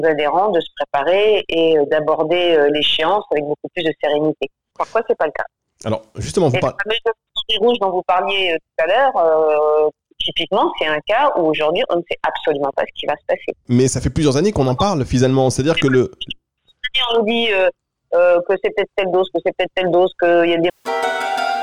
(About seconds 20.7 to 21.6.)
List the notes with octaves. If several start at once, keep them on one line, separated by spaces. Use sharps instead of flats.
G4 A#4 C#5 E5
E5 F#5
F5 G5
F5 G5